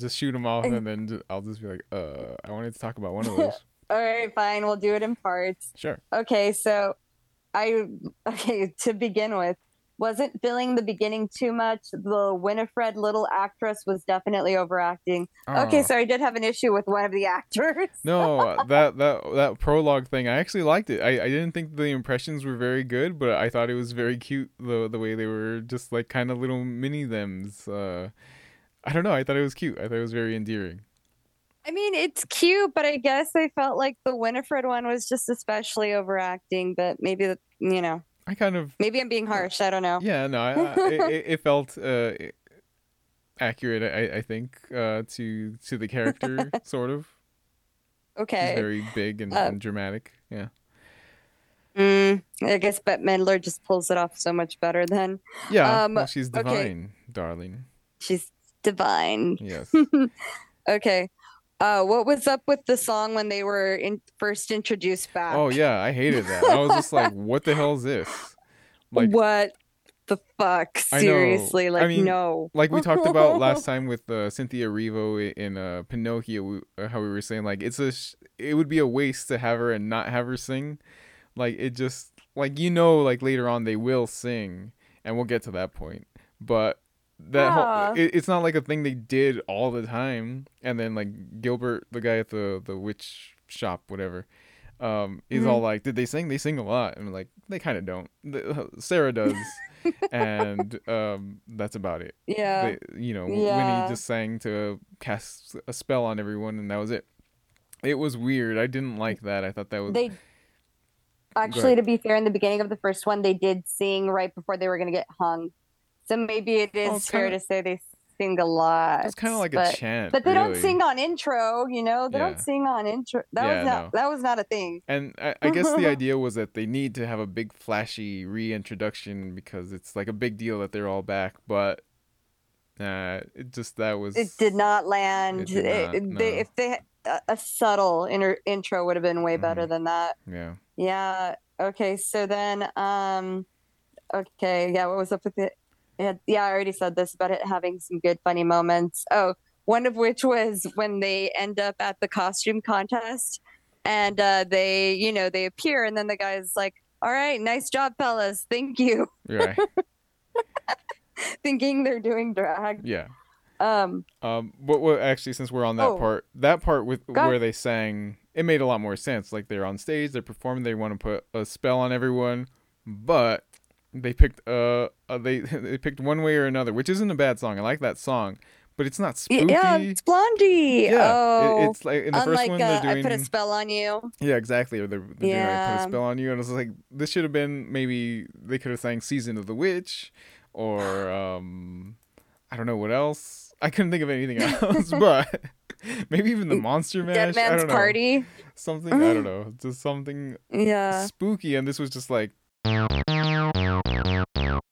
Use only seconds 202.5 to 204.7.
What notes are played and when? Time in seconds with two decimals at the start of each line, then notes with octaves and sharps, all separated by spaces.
202.65 A2
202.90 C#2
203.08 D#3
203.23 D#3
203.55 F#2
203.85 B1
204.05 F#2
204.36 C#2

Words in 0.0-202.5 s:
just shoot them off, and then I'll just be like, uh, I wanted to talk about one of those. All right, fine. We'll do it in parts. Sure. Okay, so I okay to begin with wasn't feeling the beginning too much. The Winifred little actress was definitely overacting. Okay, Oh. so I did have an issue with one of the actors. No, that that that prologue thing, I actually liked it. I, I didn't think the impressions were very good, but I thought it was very cute the the way they were just like kind of little mini thems. Uh, I don't know. I thought it was cute. I thought it was very endearing. I mean, it's cute, but I guess I felt like the Winifred one was just especially overacting. But maybe the you know I kind of maybe I'm being harsh. I don't know. yeah no, I, I, it, it- felt uh, accurate. I, I think uh, to to the character sort of. Okay. very big and, Uh, and dramatic. Yeah. Mm, I guess Bette Midler just pulls it off so much better than Yeah. um, well, she's okay. divine, darling. she's divine. Yes. Okay. Uh, what was up with the song when they were in, first introduced back? oh yeah, I hated that. I was just like, what the hell is this? Like what the fuck? I. Seriously, I like mean, no. like we talked about last time with uh, Cynthia Erivo i- in uh, Pinocchio, we- uh, how we were saying like it's a sh- it would be a waste to have her and not have her sing. Like it just like you know like later on they will sing and we'll get to that point. But that Yeah. whole, it, it's not like a thing they did all the time. And then like Gilbert, the guy at the the witch shop, whatever. Um, he's Mhm. all like, "Did they sing? They sing a lot." And I'm like, they kind of don't. The- Sarah does, and um, that's about it Yeah. they, you know, Yeah. Winnie just sang to cast a spell on everyone, and that was it. It was weird. I didn't like that. I thought that was They actually, to be fair, in the beginning of the first one, they did sing right before they were going to get hung. So maybe it is it's fair kinda- to say they sing a lot. It's kind of like but, a chant. But they don't sing on intro, you know. They Yeah. don't sing on intro. That Yeah, was not. no. That was not a thing. And I, I guess the idea was that they need to have a big flashy reintroduction because it's like a big deal that they're all back. But uh, it just that was It did not land. It did It- not, they- if they a, a subtle inter- intro would have been way better Mhm. than that. Yeah. Yeah. Okay. So then, um, okay. Yeah. What was up with it? Yeah, yeah, I already said this about it having some good funny moments. Oh, one of which was when they end up at the costume contest and uh, they, you know, they appear and then the guy's like, all right, nice job, fellas. Thank you. Right. Thinking they're doing drag. yeah. Um, Um, but what actually, since we're on that Oh. part, that part with Go- where they sang, it made a lot more sense. Like they're on stage, they're performing, they want to put a spell on everyone, but they picked uh, uh they they picked one way or another, which isn't a bad song. I like that song, but it's not spooky. yeah, it's Blondie. Yeah, oh, it, it's like in the first one uh, they're doing I put a spell on you. yeah exactly or they're, they're doing like, Yeah. put a spell on you and it's like this should have been maybe they could have sang season of the witch or um I don't know what else I couldn't think of anything else but maybe even the monster mash Dead I Man's don't know Party. something I don't know just something Yeah. spooky and this was just like